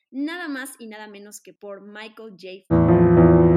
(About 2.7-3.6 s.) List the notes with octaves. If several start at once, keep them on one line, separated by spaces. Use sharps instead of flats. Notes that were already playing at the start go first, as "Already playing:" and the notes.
Already playing: E2 A2
F3
E2